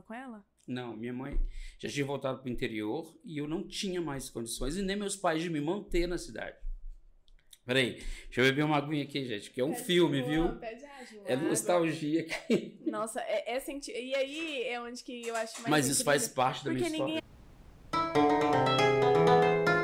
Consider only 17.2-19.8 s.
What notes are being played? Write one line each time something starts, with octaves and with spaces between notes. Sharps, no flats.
E4
D3
D#4
D3
C3
E5
G#4
B3
E3
B3
C5
F4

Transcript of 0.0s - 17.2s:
com ela? Não, minha mãe já tinha voltado pro interior e eu não tinha mais condições, e nem meus pais de me manter na cidade. Peraí, deixa eu beber uma aguinha aqui, gente, que é um pede filme, água, viu? Pede água, é nostalgia aqui. Nossa, é, é senti... E aí é onde que eu acho mais. Mas isso faz parte da minha Porque ninguém